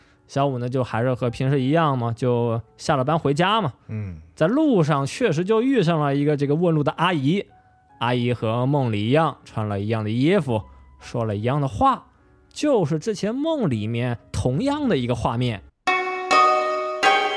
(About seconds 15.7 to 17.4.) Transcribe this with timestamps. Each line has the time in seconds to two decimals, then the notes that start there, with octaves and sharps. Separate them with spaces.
15.87 F#4
16.31 F#4 D#5
17.03 G4 G#4 C#5 G5